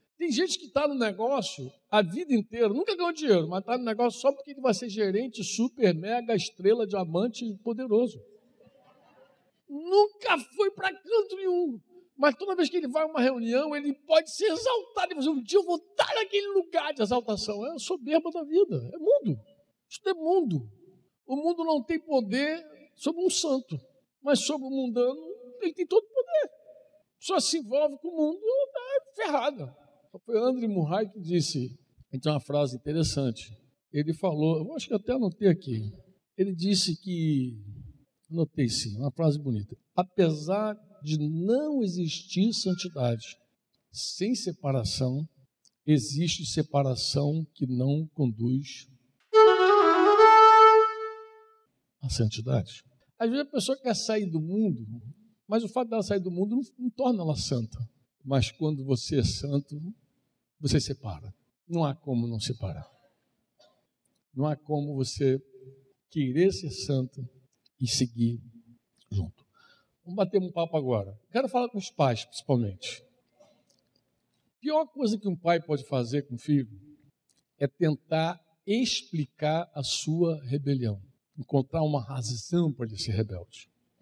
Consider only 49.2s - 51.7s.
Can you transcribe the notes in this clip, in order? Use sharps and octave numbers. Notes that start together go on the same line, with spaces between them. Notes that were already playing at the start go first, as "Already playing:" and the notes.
A4
F#4
F#4
G#4
E4
F#4
G#4
A4